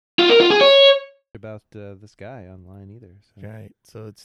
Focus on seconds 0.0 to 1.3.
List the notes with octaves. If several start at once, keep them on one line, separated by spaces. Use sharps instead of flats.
F4
A#4
F4
G#4
C#5